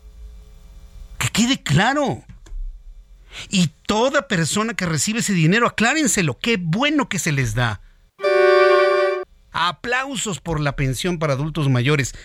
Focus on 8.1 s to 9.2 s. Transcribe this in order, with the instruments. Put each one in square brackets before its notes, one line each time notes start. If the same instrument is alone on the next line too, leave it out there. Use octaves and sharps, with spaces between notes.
[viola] F#4 G4 [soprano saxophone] D5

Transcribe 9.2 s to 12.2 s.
Aplausos por la pensión para adultos mayores.